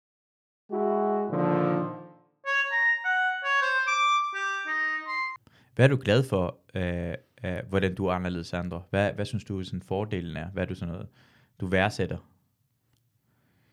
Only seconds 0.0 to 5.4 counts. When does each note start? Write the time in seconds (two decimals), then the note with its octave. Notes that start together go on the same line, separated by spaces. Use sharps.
0.71 G#3 E4 F#4
1.30 A#2 D3 D#3 F3
2.46 C#5
2.72 A#5
3.05 F#5
3.44 C#5
3.62 C5
3.87 D6
4.34 G4
4.67 D#4
5.08 C6